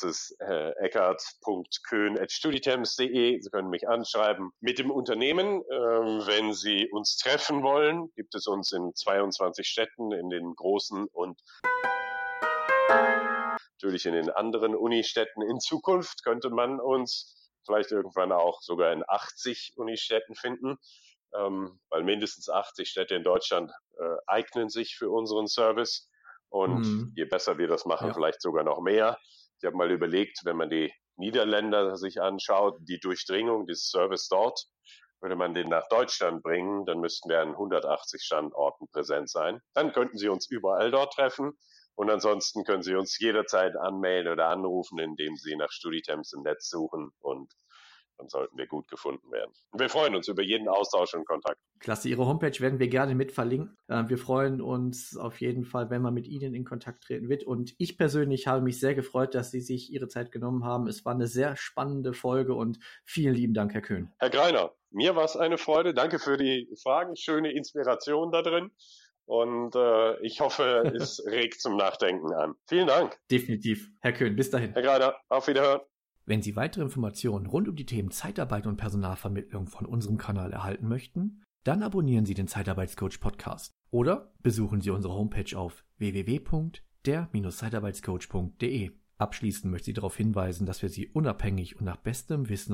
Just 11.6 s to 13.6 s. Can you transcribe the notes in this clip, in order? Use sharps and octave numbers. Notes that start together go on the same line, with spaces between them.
B4
G5 B5
A#4 D#5
C5
A3 A#3 G#4 G5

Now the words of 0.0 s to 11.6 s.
ist äh, eckart.köhn.studitems.de. Sie können mich anschreiben. Mit dem Unternehmen, ähm, wenn Sie uns treffen wollen, gibt es uns in 22 Städten, in den großen und